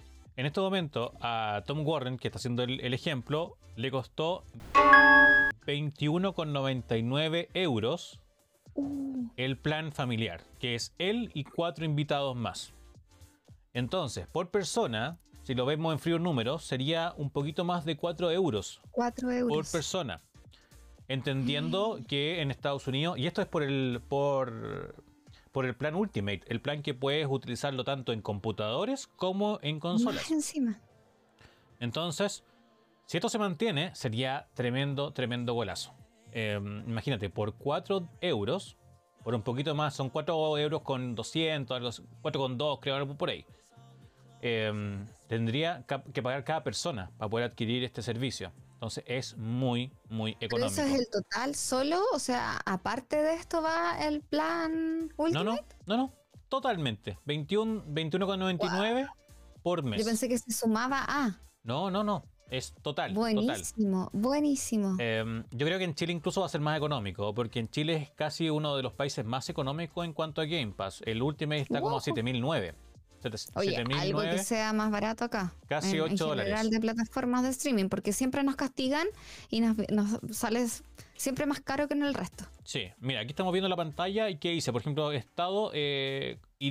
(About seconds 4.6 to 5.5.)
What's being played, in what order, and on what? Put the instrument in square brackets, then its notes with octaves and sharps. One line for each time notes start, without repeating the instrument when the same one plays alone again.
[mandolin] C#4 D4 G#4
[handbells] G#6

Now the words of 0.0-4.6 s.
En este momento, a Tom Warren, que está haciendo el, el ejemplo, le costó